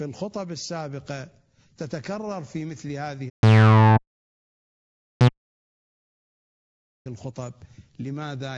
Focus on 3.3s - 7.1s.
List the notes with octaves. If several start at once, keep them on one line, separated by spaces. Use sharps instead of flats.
A2
B2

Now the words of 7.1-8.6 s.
الخطب. لماذا؟